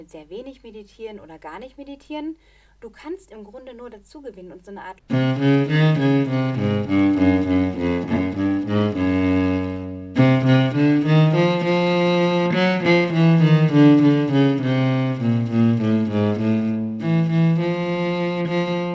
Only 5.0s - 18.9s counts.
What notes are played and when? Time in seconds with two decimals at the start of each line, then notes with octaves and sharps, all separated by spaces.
5.10 C3
5.40 C#3
5.70 D#3
5.99 C#3
6.29 C3
6.59 G#2
6.88 G2
7.19 F#2
7.48 F#2
7.77 F2
8.07 F#2
8.37 G2
8.67 G#2
8.96 F#2
10.16 C3
10.46 C3
10.75 D3
11.05 D#3
11.35 F3
11.65 F3
12.54 F#3
12.84 F3
13.13 E3
13.42 D#3
13.73 D3
14.03 D3
14.32 C#3
14.62 C3
15.21 A#2
15.51 A#2
15.81 A2
16.10 G#2
16.40 A2
17.00 E3
17.30 E3
17.60 F3
18.48 F3